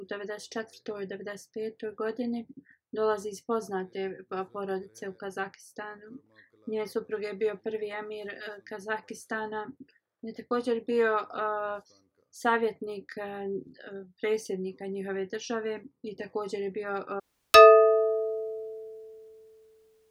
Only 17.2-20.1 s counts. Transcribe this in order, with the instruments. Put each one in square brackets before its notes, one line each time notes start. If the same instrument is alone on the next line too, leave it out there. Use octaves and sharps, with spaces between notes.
[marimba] A4 E5 D#6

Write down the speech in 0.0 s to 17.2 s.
94. i 95. godini. Dolazi iz poznate pa, porodice u Kazakistanu. Njen suprug je bio prvi emir uh, Kazakistana. Je također bio uh, savjetnik eh, predsjednika njihove države i također je bio